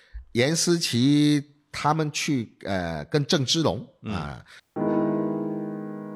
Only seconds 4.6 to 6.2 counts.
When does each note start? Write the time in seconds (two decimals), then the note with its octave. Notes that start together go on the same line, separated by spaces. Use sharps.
4.76 D#3 G#3 B3 E4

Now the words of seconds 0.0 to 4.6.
严思齐他们去呃跟郑芝龙啊，